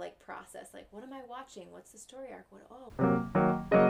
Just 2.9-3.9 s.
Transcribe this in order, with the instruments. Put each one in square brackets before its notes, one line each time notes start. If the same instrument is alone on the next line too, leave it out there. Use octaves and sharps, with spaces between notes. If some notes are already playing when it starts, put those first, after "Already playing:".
[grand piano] C3 F#3 A#3
D#3 F#3 A#3
C#3 F#3 A#3 D#5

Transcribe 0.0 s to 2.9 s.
like process like what am I watching? What's the story arc? What oh,